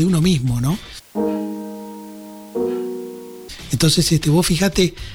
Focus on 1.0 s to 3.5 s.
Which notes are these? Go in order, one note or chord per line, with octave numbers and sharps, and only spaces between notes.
G#3 D#4 A#4
F#3 B3 F#4 A#4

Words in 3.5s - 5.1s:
Entonces, este, vos fíjate